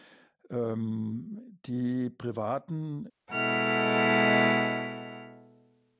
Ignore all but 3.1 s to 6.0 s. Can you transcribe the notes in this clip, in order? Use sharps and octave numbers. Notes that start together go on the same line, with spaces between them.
B2 G#3 E4 A4 F#5 F6